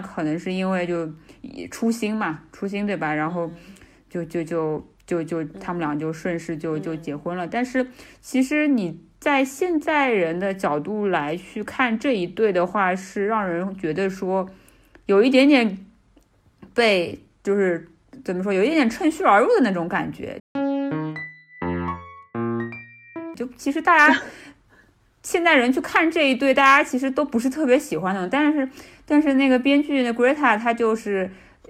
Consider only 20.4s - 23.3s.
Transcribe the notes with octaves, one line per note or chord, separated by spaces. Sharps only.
C#4
D#3
B6
F2
C#6
A#2
A#6
D7
E4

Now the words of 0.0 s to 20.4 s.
可能是因为就初心嘛，初心对吧？然后就就就就就他们俩就顺势就就结婚了。但是其实你。在现在人的角度来去看这一对的话，是让人觉得说有一点点被就是怎么说，有一点点趁虚而入的那种感觉。